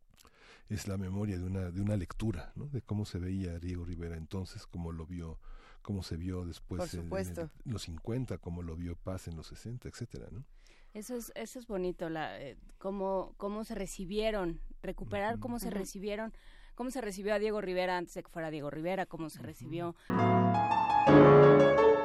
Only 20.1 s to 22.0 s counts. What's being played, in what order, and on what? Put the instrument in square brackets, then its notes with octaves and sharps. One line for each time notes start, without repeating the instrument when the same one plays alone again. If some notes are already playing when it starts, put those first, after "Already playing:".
Already playing: [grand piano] A2 F#3 B3
F5
G#5
A5
G#5
D2 D3 F3 G#3 B3 C#5
D5
C#5
C#5
A4